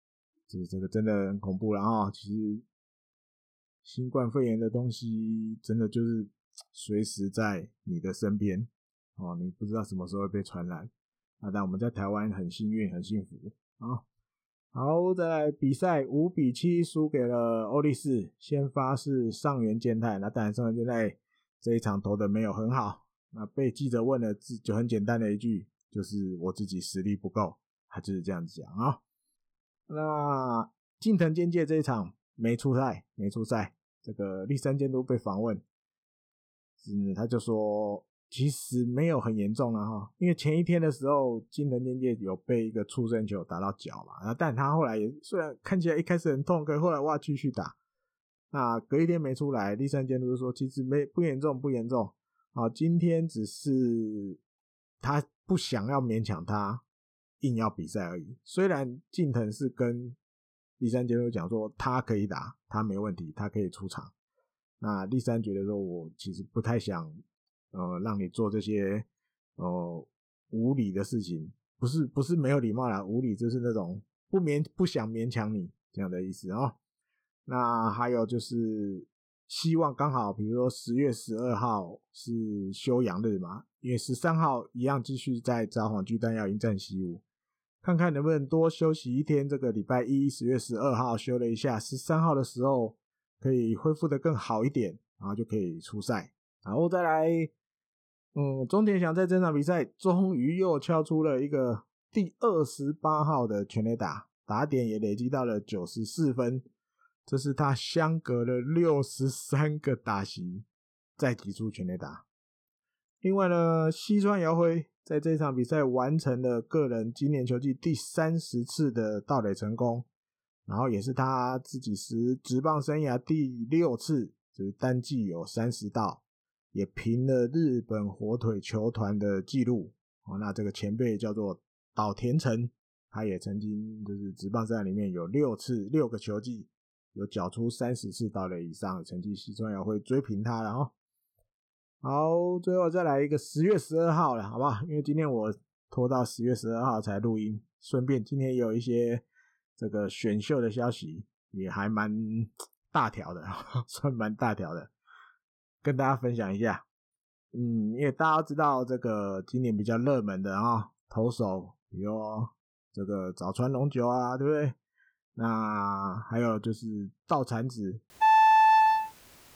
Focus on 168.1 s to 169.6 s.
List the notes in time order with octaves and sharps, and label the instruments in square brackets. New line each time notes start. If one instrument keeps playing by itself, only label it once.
[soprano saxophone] A5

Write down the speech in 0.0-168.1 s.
这这个真的很恐怖了啊！其实新冠肺炎的东西真的就是随时在你的身边哦，你不知道什么时候会被传染啊。但我们在台湾很幸运，很幸福啊。好，再来比赛五比七输给了欧力士，先发是上原健太，那当然上原健太这一场投的没有很好，那被记者问了就很简单的一句。就是我自己实力不够，他就是这样子讲啊。那近藤健介这一场没出赛，没出赛，这个立山监督被访问，嗯，他就说其实没有很严重了哈，因为前一天的时候，近藤健介有被一个触身球打到脚嘛，然后但他后来也虽然看起来一开始很痛，可是后来哇继续打，那隔一天没出来，立山监督就说其实没不严重不严重，啊，今天只是他不想要勉强他硬要比赛而已，虽然近藤是跟。立山监督讲说，他可以打，他没问题，他可以出场。那第三觉得说，我其实不太想，呃，让你做这些，呃，无理的事情，不是不是没有礼貌啦，无理就是那种不勉不想勉强你这样的意思啊、哦。那还有就是希望刚好，比如说十月十二号是休养日嘛，因为十三号一样继续在札幌巨蛋要迎战西武。看看能不能多休息一天。这个礼拜一，十月十二号休了一下，十三号的时候可以恢复的更好一点，然后就可以出赛。然后再来，嗯，中田翔在这场比赛终于又敲出了一个第二十八号的全垒打，打点也累积到了九十四分，这是他相隔了六十三个打席再击出全垒打。另外呢，西川遥辉。在这场比赛完成了个人今年球季第三十次的盗垒成功，然后也是他自己职职棒生涯第六次，就是单季有三十盗，也平了日本火腿球团的纪录。哦，那这个前辈叫做岛田诚，他也曾经就是职棒赛里面有六次六个球季有缴出三十次盗垒以上的成绩，西川遥会追平他了哦。好，最后再来一个十月十二号了，好不好？因为今天我拖到十月十二号才录音，顺便今天也有一些这个选秀的消息，也还蛮大条的，算蛮大条的，跟大家分享一下。嗯，因为大家知道这个今年比较热门的啊投手，比如这个早川龙九啊，对不对？那还有就是稻产子，